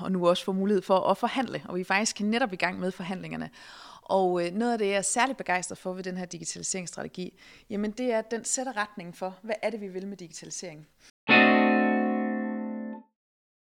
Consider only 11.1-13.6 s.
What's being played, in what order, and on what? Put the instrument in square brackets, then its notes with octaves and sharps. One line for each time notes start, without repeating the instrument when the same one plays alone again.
[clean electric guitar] A3 C4 D4 F#4 D#5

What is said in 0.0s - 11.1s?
og nu også får mulighed for at forhandle. Og vi er faktisk netop i gang med forhandlingerne. Og øh, noget af det, jeg er særlig begejstret for ved den her digitaliseringsstrategi, jamen det er, at den sætter retningen for, hvad er det, vi vil med digitalisering.